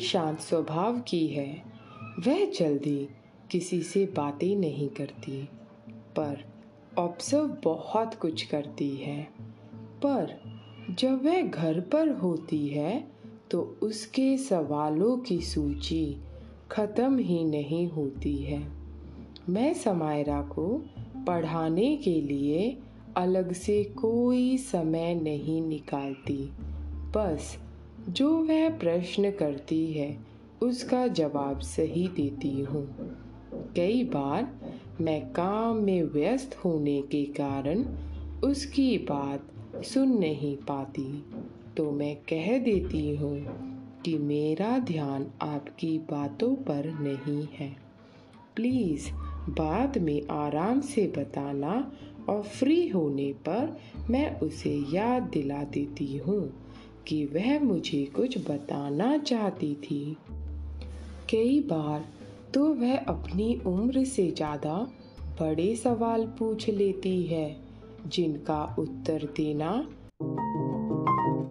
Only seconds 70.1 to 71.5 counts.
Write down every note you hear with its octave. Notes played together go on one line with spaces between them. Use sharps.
C3 D#3
D2 A#5
C3 D#3
D2
C3 D#3
C2 C6
A#5
C3 D#3